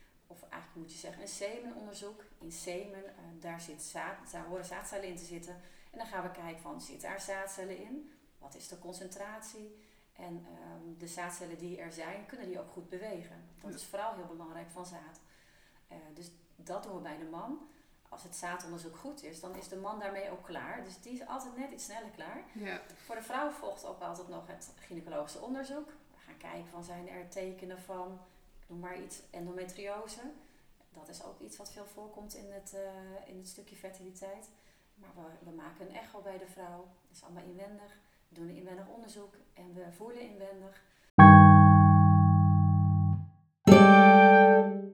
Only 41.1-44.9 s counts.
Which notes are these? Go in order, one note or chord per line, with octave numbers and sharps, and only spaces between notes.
G2 D#3 G5 C#6 G#6
G3 G#3 A4 D5 G5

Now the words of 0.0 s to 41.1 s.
Of eigenlijk moet je zeggen een semenonderzoek. In semen, daar, zit zaad, daar horen zaadcellen in te zitten. En dan gaan we kijken van, zitten er zaadcellen in? Wat is de concentratie? En ehm, de zaadcellen die er zijn, kunnen die ook goed bewegen? Dat is vooral heel belangrijk van zaad. Eh, dus dat doen we bij de man. Als het zaadonderzoek goed is, dan is de man daarmee ook klaar. Dus die is altijd net iets sneller klaar. Ja, Voor de vrouw volgt ook altijd nog het gynaecologische onderzoek. We gaan kijken van zijn er tekenen van, ik noem maar iets, endometriose. Dat is ook iets wat veel voorkomt in het, eh, in het stukje fertiliteit. Maar we, we maken een echo bij de vrouw. Dat is allemaal inwendig. We doen een inwendig onderzoek en we voelen inwendig.